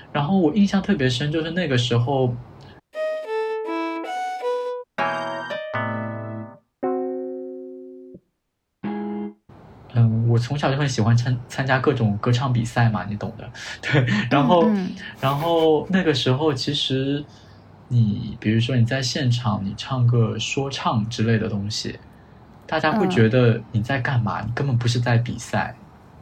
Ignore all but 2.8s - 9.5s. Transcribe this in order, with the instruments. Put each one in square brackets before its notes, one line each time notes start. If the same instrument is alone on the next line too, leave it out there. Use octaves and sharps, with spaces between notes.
[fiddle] D#5
A4
E4
F#5
B4
[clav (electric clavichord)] B2 E3 A#3 [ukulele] E4 C#5 G#5 [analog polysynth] A#5 G6
[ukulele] D5 D#5
[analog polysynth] A2 E5 [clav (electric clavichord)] C3 B3
[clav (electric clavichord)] C4 F#4
[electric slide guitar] G#3 E4 F4 G#4 G#5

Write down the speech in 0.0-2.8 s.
然后我印象特别深，就是那个时候。